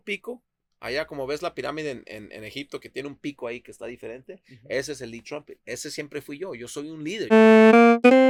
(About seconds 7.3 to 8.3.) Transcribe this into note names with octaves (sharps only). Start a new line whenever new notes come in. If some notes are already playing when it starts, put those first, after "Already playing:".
Already playing: A3
A#3
B3
C4